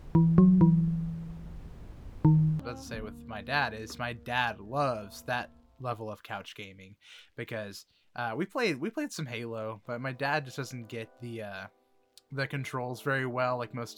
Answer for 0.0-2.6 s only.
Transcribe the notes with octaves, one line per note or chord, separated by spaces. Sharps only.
E3
F#3
E3
D#3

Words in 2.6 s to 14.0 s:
about to say with my dad is my dad loves that level of couch gaming because uh, we played we played some Halo, but my dad just doesn't get the uh, the controls very well like most